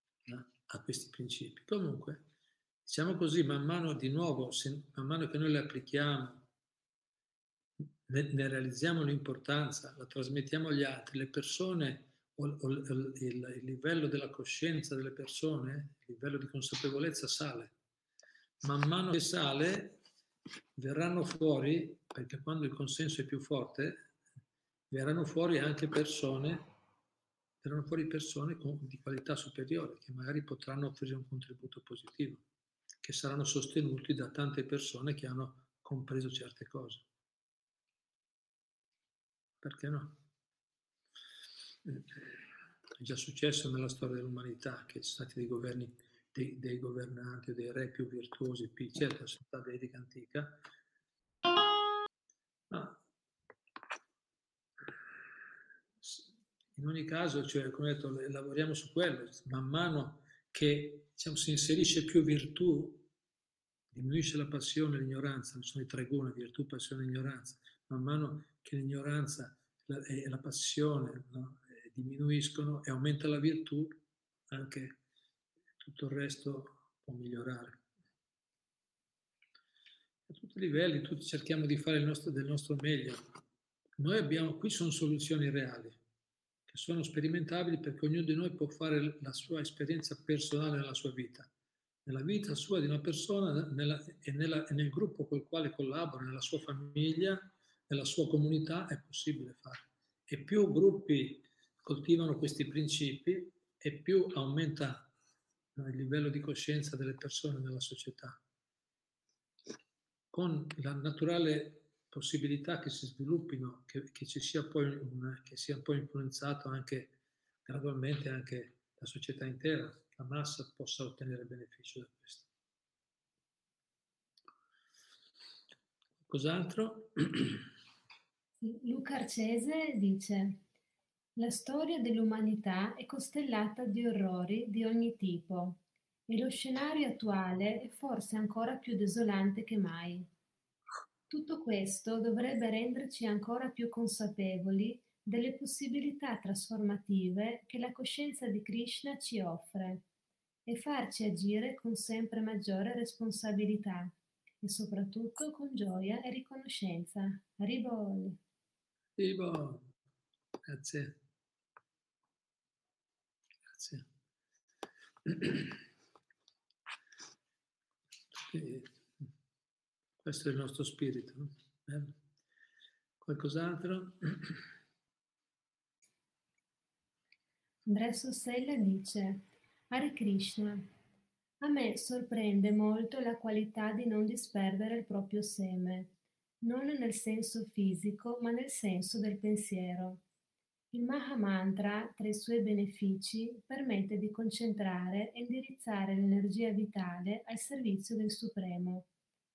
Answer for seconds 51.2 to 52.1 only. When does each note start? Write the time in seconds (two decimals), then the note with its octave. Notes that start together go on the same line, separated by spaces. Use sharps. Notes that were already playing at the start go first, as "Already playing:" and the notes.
51.45 F4
51.57 G#4